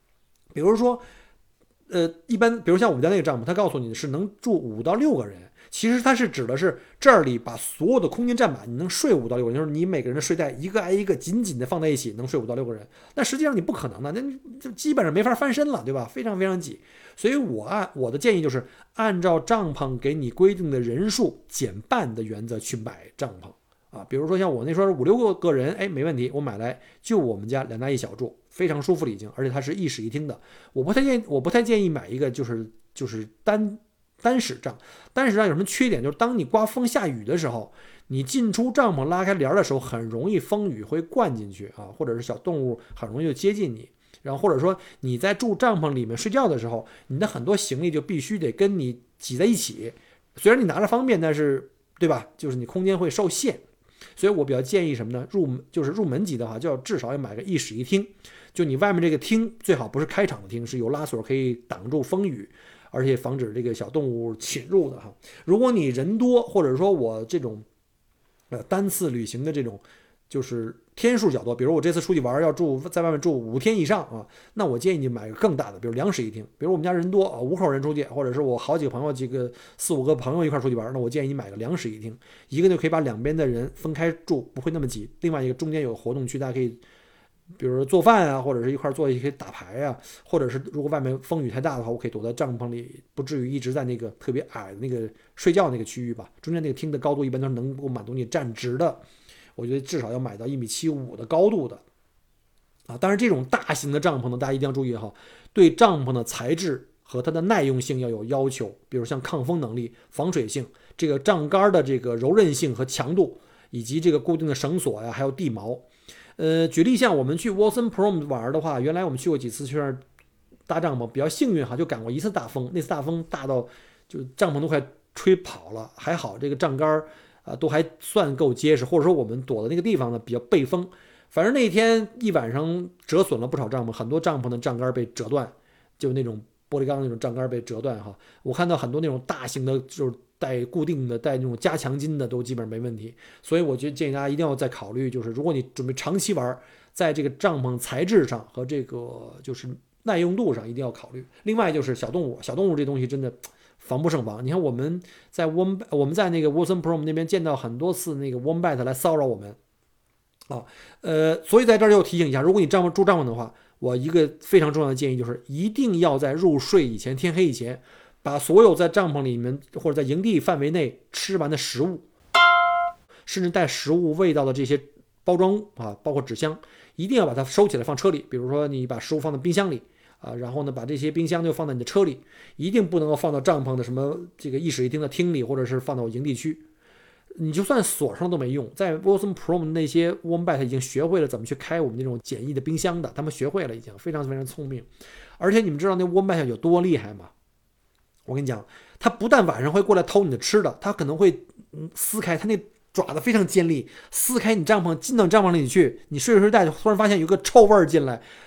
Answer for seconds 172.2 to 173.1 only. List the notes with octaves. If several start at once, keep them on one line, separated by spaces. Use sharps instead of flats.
F5 C6 E6 F6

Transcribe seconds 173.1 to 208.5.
甚至带食物味道的这些包装物啊，包括纸箱，一定要把它收起来放车里。比如说你把食物放在冰箱里啊，然后呢把这些冰箱就放在你的车里，一定不能够放到帐篷的什么这个一室一厅的厅里，或者是放到营地区。你就算锁上都没用。在 Wilson Pro 那些 Wombat 已经学会了怎么去开我们那种简易的冰箱的，他们学会了已经非常非常聪明。而且你们知道那 Wombat 有多厉害吗？我跟你讲。它不但晚上会过来偷你的吃的，它可能会撕开它那爪子非常尖利，撕开你帐篷进到帐篷里去。你睡着睡袋，突然发现有个臭味儿进来，